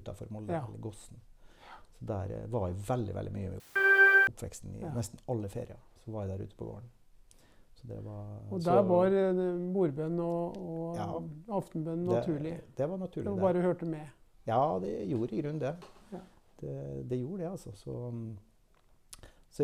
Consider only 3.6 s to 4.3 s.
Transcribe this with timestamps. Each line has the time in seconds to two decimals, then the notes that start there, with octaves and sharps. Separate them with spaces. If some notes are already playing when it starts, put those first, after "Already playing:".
3.76 G4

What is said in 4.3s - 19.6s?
oppveksten. I Ja. nesten alle ferier så var jeg der ute på gården. Så det var, Og så der var eh, bordbønn og, og Ja. aftenbønn naturlig. Det var naturlig. Du det. bare hørte med. Ja, det gjorde i grunnen det. Ja. det. Det gjorde det, altså. Så, så